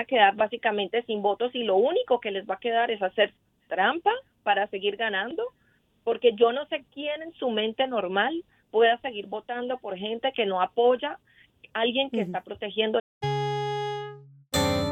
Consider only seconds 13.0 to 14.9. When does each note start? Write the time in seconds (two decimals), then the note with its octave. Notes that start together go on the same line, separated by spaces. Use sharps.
13.23 C#3 G#4
14.54 E2 G2 C#3 C4 D4 A4 D5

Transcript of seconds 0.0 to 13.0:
quedar básicamente sin votos y lo único que les va a quedar es hacer trampa para seguir ganando, porque yo no sé quién en su mente normal pueda seguir votando por gente que no apoya alguien que está protegiendo